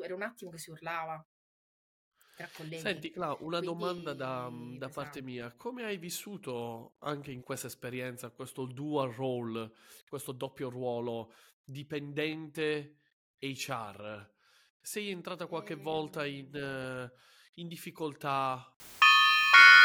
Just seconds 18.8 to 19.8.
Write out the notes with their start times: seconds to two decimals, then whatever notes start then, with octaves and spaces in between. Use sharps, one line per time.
19.02 C#6 D#6 A6 D#7 G7
19.53 C#6 F6 F#6 A#6 C7 C#7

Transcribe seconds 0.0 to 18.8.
era un attimo che si urlava tra colleghi. Senti, Clau, una Quindi, domanda da, da parte mia. Come hai vissuto anche in questa esperienza questo dual role, questo doppio ruolo dipendente HR? Sei entrata qualche volta in, uh, in difficoltà?